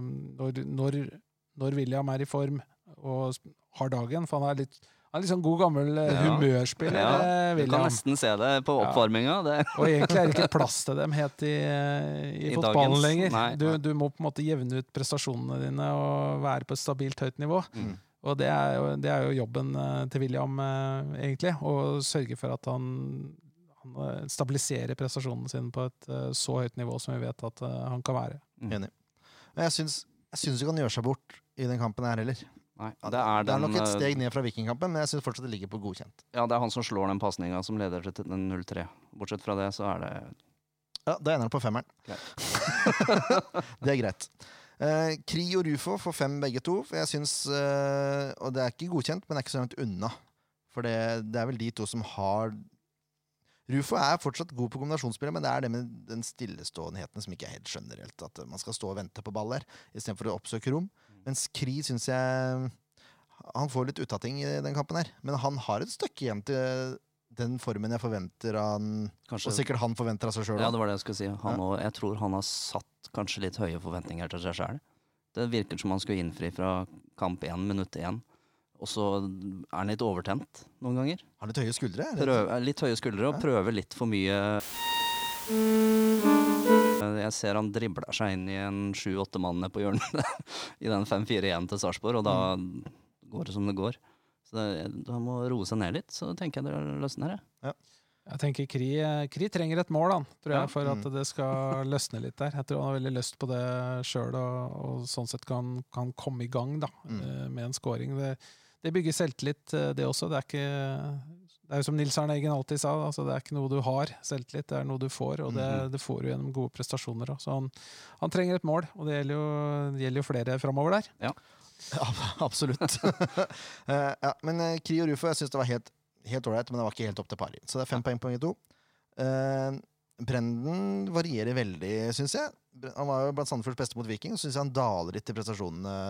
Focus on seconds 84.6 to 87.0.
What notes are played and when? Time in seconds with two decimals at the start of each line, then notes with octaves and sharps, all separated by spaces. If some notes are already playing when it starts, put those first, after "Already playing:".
84.76 A#5
85.49 A3
86.21 G#3 D4
86.65 A3 B4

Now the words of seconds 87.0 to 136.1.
Jeg ser han dribler seg inn i en sju-åtte mann på hjørnet i den 5-4-1 til Sarpsborg, og da går det som det går. Så det, han må roe seg ned litt, så tenker jeg det løsner. Jeg. Jeg tenker Kri, Kri trenger et mål, han, tror jeg, Ja. for at Mm. det skal løsne litt der. Jeg tror han har veldig lyst på det sjøl, og, og sånn sett kan, kan komme i gang da, Mm. eh, med en scoring. Det, det bygger selvtillit, eh, det også. Det er ikke det er jo som Nils Arne Eggen alltid sa, altså det er ikke noe du har, selvtillit, det er noe du får, og det, Mhm. det får du gjennom gode prestasjoner. også. Så han, han trenger et mål, og det gjelder jo, det gjelder jo flere framover der. Ja, absolutt. Eh, ja, men Kri og Rufo jeg syns det var helt helt ålreit, men det var ikke helt opp til pari. Så det er fem poeng på begge to. Uh, Brenden varierer veldig, syns jeg. Han var jo blant Sandefjords beste mot Viking, syns jeg han daler litt i prestasjonene